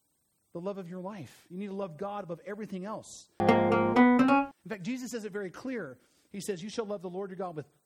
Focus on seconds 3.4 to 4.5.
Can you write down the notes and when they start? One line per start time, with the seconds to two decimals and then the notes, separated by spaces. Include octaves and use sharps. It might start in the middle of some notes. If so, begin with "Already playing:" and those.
Already playing: G#2 F3 G#3 C4
3.49 A#3
3.72 A#3
3.96 B3
4.19 C4
4.28 C#4